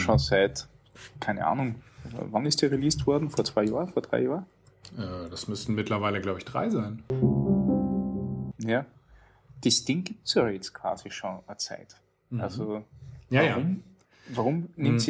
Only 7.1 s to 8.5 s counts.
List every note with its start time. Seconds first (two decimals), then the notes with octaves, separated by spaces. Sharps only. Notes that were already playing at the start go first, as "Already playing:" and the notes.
Already playing: C3
7.22 C#2
7.45 G3
7.68 C4
7.91 G3
8.15 C3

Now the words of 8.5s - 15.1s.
Ja das Ding gibt es ja jetzt quasi schon eine Zeit. Mhm. Also ja, warum, ja. warum nimmt es mhm.